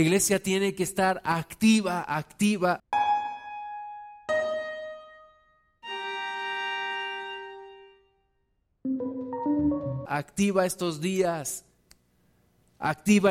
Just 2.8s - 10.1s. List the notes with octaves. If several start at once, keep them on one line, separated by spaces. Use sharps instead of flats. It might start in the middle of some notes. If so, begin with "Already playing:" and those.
G#5
D#5
G4 A#5
C4
B4
A#5
D4
D#2
C#5
C3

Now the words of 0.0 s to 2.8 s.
iglesia tiene que estar activa, activa,